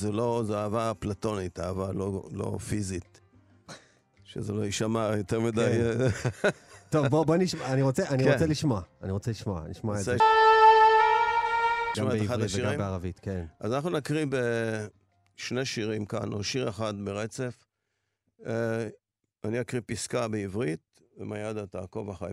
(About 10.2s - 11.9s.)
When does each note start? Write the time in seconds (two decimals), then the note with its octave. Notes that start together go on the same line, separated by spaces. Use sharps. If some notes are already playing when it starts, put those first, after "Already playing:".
Already playing: A4
10.99 A#4
11.43 A#4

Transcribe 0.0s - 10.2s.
זה לא, זו אהבה פלטונית, אהבה לא, לא פיזית. שזה לא יישמע יותר מדי... כן. טוב, בוא בוא נשמע, אני רוצה אני כן. רוצה לשמוע. אני רוצה לשמוע. נשמע את זה